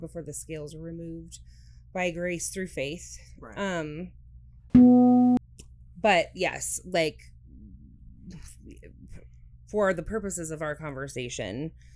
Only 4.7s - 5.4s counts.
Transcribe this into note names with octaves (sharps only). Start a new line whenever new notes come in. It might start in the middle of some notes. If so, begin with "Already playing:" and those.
B3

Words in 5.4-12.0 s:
but yes, like for the purposes of our conversation,